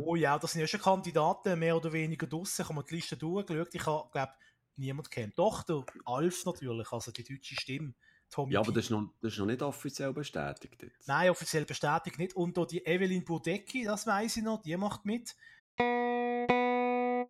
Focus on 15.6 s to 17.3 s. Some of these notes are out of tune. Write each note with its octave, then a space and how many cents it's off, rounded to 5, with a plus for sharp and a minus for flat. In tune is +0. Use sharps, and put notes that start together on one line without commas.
B3 -35
B3 -5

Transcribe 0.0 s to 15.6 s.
Oh ja, das sind ja schon Kandidaten, mehr oder weniger draussen. Ich habe mir die Liste durchgeschaut. Ich habe, glaube niemand kennt. Doch, der Alf natürlich, also die deutsche Stimme. Tommy Ja, aber das ist, noch, das ist noch nicht offiziell bestätigt jetzt. Nein, offiziell bestätigt nicht. Und da die Evelyn Budecki, das weiß ich noch, die macht mit.